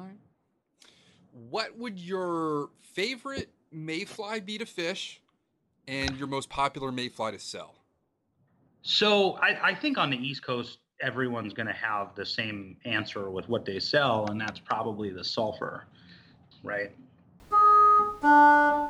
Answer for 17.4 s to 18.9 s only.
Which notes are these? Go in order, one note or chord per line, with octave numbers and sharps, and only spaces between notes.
G#4
D4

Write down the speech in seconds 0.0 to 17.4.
right. What would your favorite mayfly be to fish, and your most popular mayfly to sell? So I, I think on the East Coast, everyone's going to have the same answer with what they sell, and that's probably the sulfur, right?